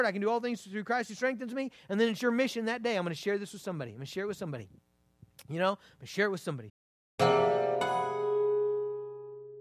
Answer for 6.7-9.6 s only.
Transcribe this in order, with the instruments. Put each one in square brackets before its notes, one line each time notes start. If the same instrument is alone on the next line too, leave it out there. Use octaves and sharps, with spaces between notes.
[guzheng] C3 F3 A#3 [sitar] G3 [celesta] G#4 F5 F#5
[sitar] G#4 [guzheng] F#5 [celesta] B5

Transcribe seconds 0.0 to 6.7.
I can do all things through Christ who strengthens me. And then it's your mission that day. I'm going to share this with somebody. I'm going to share it with somebody. You know, but share it with somebody.